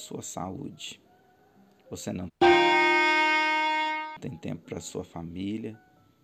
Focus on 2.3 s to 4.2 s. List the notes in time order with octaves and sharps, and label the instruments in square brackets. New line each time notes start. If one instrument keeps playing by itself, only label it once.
[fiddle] D#4 [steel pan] F4 G5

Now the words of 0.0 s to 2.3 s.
sua saúde. Você não